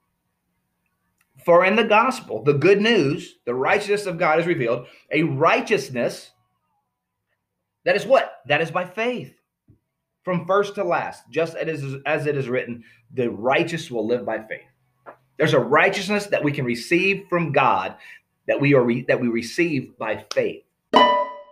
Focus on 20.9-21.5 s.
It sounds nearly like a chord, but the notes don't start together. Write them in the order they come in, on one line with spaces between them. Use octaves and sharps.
D#5 B5 D5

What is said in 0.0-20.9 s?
For in the gospel, the good news, the righteousness of God is revealed, a righteousness that is what? That is by faith. From first to last, just as, it is written, the righteous will live by faith. There's a righteousness that we can receive from God that we are re- that we receive by faith.